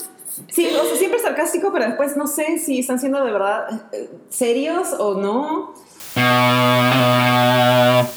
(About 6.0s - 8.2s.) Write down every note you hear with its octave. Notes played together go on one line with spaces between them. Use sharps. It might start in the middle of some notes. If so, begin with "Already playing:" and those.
B2
C3
B2